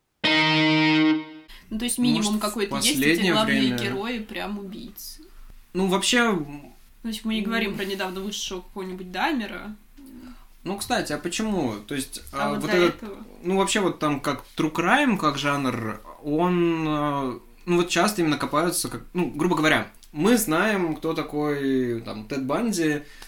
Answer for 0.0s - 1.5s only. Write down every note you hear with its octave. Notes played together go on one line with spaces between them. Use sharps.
D#4 A#4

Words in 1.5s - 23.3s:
Ну, то есть минимум какой-то есть, эти главные время... герои прям убийцы. Ну, вообще... То есть мы не говорим про недавно вышедшего какого-нибудь Дамера. Ну, кстати, а почему? То есть, а, а вот, вот этот, этого? ну, вообще вот там как True Crime, как жанр, он э, ну вот часто именно копаются, как, ну, грубо говоря, мы знаем, кто такой там Тед Банди,